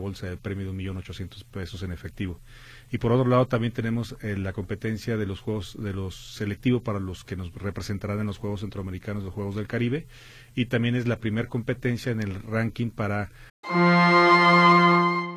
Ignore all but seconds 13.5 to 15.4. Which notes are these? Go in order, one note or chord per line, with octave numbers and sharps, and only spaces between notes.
F3 C6